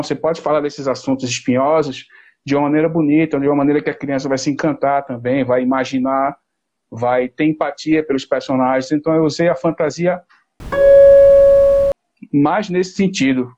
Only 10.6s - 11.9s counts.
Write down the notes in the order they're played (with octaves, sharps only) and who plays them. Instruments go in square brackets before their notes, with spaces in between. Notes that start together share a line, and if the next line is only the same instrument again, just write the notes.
[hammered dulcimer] C#5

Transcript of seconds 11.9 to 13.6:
mais nesse sentido.